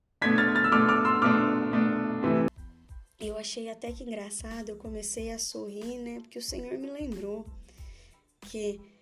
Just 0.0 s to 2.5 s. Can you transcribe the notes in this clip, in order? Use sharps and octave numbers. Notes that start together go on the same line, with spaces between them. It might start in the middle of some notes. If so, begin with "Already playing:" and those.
B2 A3 D4 G#6 B6
F6 A6
F6 A6
E6
B2 A3 D4 D6 F6
D6 F6
C6 E6
B2 A3 D4 D6 F6
B2 A3 D4
C3 E3 A3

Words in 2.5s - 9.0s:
eu achei até que engraçado, eu comecei a sorrir, né? Porque o Senhor me lembrou que